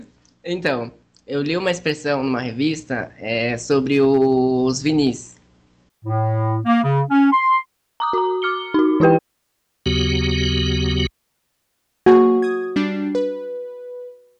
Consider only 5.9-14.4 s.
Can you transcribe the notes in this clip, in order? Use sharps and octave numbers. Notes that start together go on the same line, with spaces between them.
A2
A#3
C#3
C#4
C6
A#5 D6 D#6
F#4 A#5
D6 F6 C#7 G7
D#4 F#4
E3 E4 G4 B4 G5
D#2 C#3 F#3 B3 F#4 G4
A#3 F#4 G#4
D#6 G#6
G3 D4 C7
B4